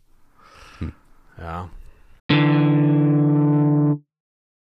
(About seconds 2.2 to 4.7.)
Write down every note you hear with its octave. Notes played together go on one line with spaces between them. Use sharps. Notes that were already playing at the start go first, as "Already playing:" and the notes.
D3 E3